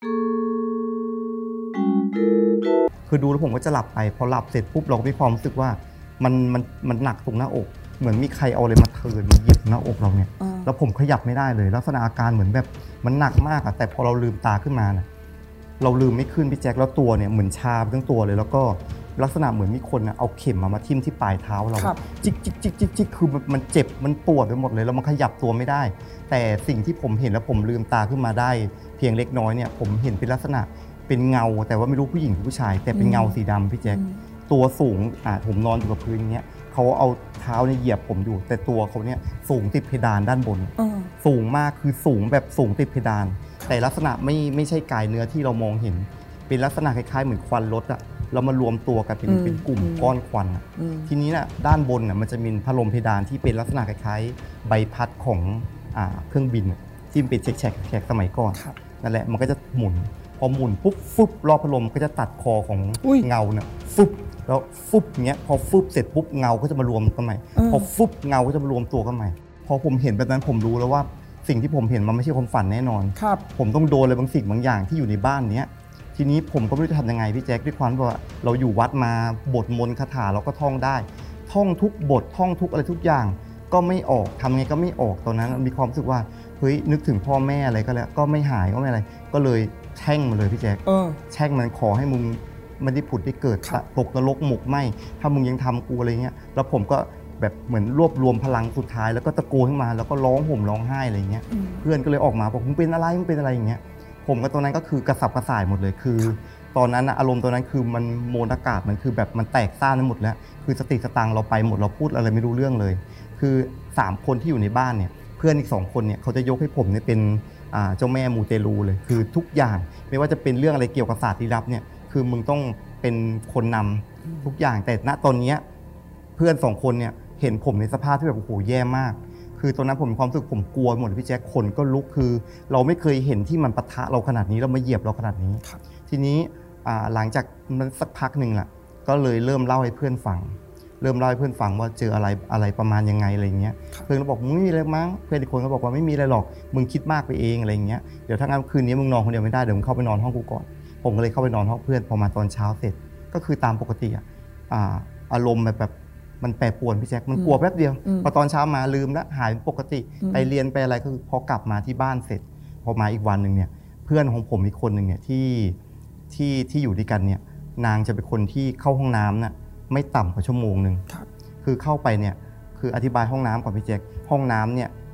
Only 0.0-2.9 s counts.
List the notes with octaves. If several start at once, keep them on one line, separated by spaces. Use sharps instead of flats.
A#3 G#4 A4 C#6
G3 G#3 C#4 F#4 G5
G#3 E4 F4 A4 A#4
E4 F#4 A#4 B4 E5 A5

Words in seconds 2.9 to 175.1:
คือดูแล้วผมก็จะหลับไปพอหลับเสร็จปุ๊บเราก็มีความรู้สึกว่ามันมันมันหนักตรงหน้าอกเหมือนมีใครเอาอะไรมาเทิร์นมาเหยียบหน้าอกเราเนี่ยอ่าแล้วผมขยับไม่ได้เลย ลักษณะอาการเหมือนแบบมันหนักมากอะแต่พอเราลืมตาขึ้นมานะเราลืมไม่ขึ้นพี่แจ็คแล้วตัวเนี่ยเหมือนชาไปทั้งตัวเลยแล้วก็ลักษณะเหมือนมีคนน่ะเอาเข็มมามาทิ่มที่ปลายเท้าเราครับจิกจิกจิกจิกจิกคือมันมันเจ็บมันปวดไปหมดเลยแล้วมันขยับตัวไม่ได้แต่สิ่งที่ผมเห็นแล้วผมลืมตาขึ้นมาได้เพียงเล็กน้อยเนี่ยผมเห็นเป็นลักษณะเป็นเงา แต่ว่าไม่รู้ผู้หญิงหรือผู้ชาย แต่เป็นเงาสีดำพี่แจ็คตัวสูงอ่าผมนอนอยู่กับพื้นอย่างเงี้ยเขาเอาเท้าเนี่ยเหยียบผมอยู่ แต่ตัวเขาเนี่ยสูงติดเพดานด้านบนอ่าสูงมากคือสูงแบบสูงติดเพดานแต่ลักษณะไม่ไม่ใช่กายเนื้อที่เรามองเห็นเป็นลักษณะคล้ายๆเหมือนควันรถอะเรามารวมตัวกันเป็นอืมเป็นกลุ่มอืมก้อนควันอะอืมทีนี้น่ะด้านบนน่ะมันจะมีพัดลมเพดานที่เป็นลักษณะคล้ายๆใบพัดของอ่าเครื่องบินน่ะที่มันเป็นแฉกๆแฉกๆสมัยก่อนครับนั่นแหละมันก็จะหมุนพอหมุนปุ๊บฟุบรอบพัดลมก็จะตัดคอของอุ้ยเงาเนี่ยฟุบแล้วฟุบอย่างเงี้ยพอฟุบเสร็จปุ๊บเงาก็จะมารวมกันใหม่เออพอฟุบเงาก็จะมารวมตัวกันใหม่พอผมเห็นแบบนั้นผมรู้แล้วว่าสิ่งที่ผมเห็นมันไม่ใช่ความฝันแน่นอนครับผมต้องโดนอะไรบางสิ่งบางอย่างที่อยู่ในบ้านเนี้ยทีนี้ผมก็ไม่รู้จะทำยังไงพี่แจ๊คด้วยความที่ว่าเราอยู่วัดมาบทมนต์คาถาเราก็ท่องได้ท่องทุกบทท่องทุกอะไรทุกอย่างก็ไม่ออกทำไงก็ไม่ออกตอนนั้น มีความรู้สึกว่าเฮ้ยนึกถึงพ่อแม่อะไรก็แล้ว ก็ไม่หายก็ไม่อะไรก็เลยแช่งมาเลยพี่แจ๊คเออ แช่งมันขอให้มึงไม่ได้ผุดได้เกิดครับตกนรกหมกไหมถ้ามึงยังทำกูอะไรเงี้ยแล้วผมก็แบบเหมือนรวบรวมพลังสุดท้ายแล้วก็ตะโกนขึ้นมาแล้วก็ร้องห่มร้องไห้อะไรเงี้ยเพื่อนก็เลยออกมาบอกมึงเป็นอะไรมึงเป็นอะไรอย่างเงี้ยผมกับตรงนั้นก็คือกระสับกระส่ายหมดเลยคือตอนนั้นน่ะอารมณ์ตอนนั้นคือมันโมนอากาศมันคือแบบมันแตกซ่านไปหมดแล้วคือสติสตังค์เราไปหมดเราพูดอะไรไม่รู้เรื่องเลยคือสามคนที่อยู่ในบ้านเนี่ยเพื่อนอีกสองคนเนี่ยเขาจะยกให้ผมเนี่ยเป็นอ่าเจ้าแม่มูเตลูเลยคือทุกอย่างไม่ว่าจะเป็นเรื่องอะไรเกี่ยวกับศาสตร์ลี้ลับเนี่ยคือมึงต้องเป็นคนนำทุกอย่างแต่ณตอนเนี้ยเพื่อนสองคนเนี่ยเห็นผมในสภาพที่แบบโอ้โหแย่มากคือตอนนั้นผมมีความรู้สึกผมกลัวหมดเลยพี่แจ๊คขนก็ลุกคือเราไม่เคยเห็นที่มันปะทะเราขนาดนี้เรามาเหยียบเราขนาดนี้ครับทีนี้อ่าหลังจากมันสักพักหนึ่งล่ะก็เลยเริ่มเล่าให้เพื่อนฟังเริ่มเล่าให้เพื่อนฟังว่าเจออะไรอะไรประมาณยังไงอะไรเงี้ยเพื่อนก็บอกมึงไม่มีอะไรมั้งเพื่อนอีกคนก็บอกว่าไม่มีอะไรหรอกมึงคิดมากไปเองอะไรเงี้ยเดี๋ยวถ้างั้นคืนนี้มึงนอนคนเดียวไม่ได้เดี๋ยวมึงเข้าไปนอนห้องกูก่อนผมก็เลยเข้าไปนอนห้องเพื่อนพอมาตอนเช้าเสร็จก็คือตามปกติอะอ่าอารมณ์แบบแบบมันแปรปรวนพี่แจ๊คมันกลัวแป๊บเดียวอืมพอตอนเช้ามาลืมแล้วหายปกติอืมไปเรียนไปอะไรก็คือพอกลับมาที่บ้านเสร็จพอมาอีกวันหนึ่งเนี่ยเพื่อนของผมอีกคนหนึ่งเนี่ยที่ที่ที่อยู่ด้วยกันเนี่ยนางจะเป็นคนที่เข้าห้องน้ำน่ะไม่ต่ำกว่าชั่วโมงหนึ่งครับคือเข้าไปเนี่ยคืออธิบายห้องน้ำก่อนพี่แจ็คห้องน้ำเนี่ย